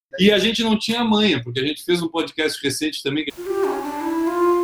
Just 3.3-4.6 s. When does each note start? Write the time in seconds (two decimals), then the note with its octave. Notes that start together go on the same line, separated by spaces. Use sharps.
3.37 F4
3.46 G4
3.64 C#4
3.82 D4
4.01 E4
4.27 F4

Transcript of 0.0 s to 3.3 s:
E a gente não tinha manha, porque a gente fez um podcast recente também que